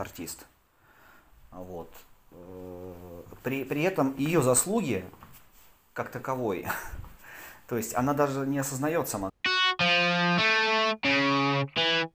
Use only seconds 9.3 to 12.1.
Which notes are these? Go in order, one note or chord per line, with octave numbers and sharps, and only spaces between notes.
F#4
F3
A3
C#3
E3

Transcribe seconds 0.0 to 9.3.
артист. Вот. Э, при, при этом ее заслуги как таковой, то есть она даже не осознает сама,